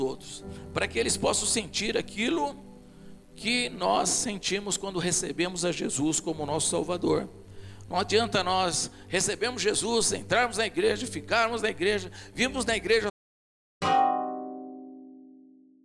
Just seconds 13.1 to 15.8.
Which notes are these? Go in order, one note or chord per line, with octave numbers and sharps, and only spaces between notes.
G3 C4 D#4 F#4 D#5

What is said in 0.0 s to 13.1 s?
outros, para que eles possam sentir aquilo que nós sentimos quando recebemos a Jesus como nosso Salvador. Não adianta nós recebemos Jesus, entrarmos na igreja, ficarmos na igreja, vimos na igreja